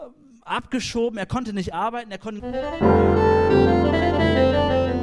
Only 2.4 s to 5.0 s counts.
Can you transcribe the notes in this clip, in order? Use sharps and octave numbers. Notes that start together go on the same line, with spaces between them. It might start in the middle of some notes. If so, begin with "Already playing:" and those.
B3
C4
D4
E4
F1 F2 D3 G3 F4
A4
F1 F2 D3 G3 G4
F4
D4
E4
F4
D4
F1 F2 D3 G3 E4
C4
D4
C4
B3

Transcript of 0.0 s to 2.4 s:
abgeschoben. Er konnte nicht arbeiten, er konnte